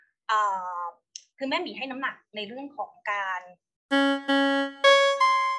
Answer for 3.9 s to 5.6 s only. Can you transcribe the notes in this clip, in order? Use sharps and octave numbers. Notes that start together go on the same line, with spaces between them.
C#4
C#4
C#5
C6